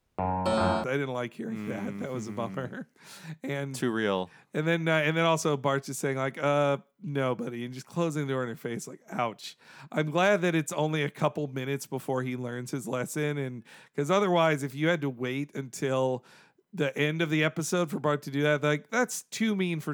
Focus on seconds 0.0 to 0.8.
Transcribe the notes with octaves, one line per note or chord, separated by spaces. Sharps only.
F#2
A2
F#2 F3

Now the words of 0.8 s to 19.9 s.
I didn't like hearing that. That was a bummer. And Too real. and then uh, and then also Bart's just saying like, uh, no, buddy, and just closing the door in her face, like, ouch. I'm glad that it's only a couple minutes before he learns his lesson, and because otherwise, if you had to wait until the end of the episode for Bart to do that, like that's too mean for